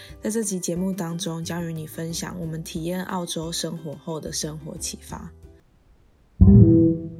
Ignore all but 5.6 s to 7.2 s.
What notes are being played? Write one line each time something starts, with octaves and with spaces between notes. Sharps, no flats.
F#2
G3
A#2
E3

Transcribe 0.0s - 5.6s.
在这集节目当中，将与你分享我们体验澳洲生活后的生活启发。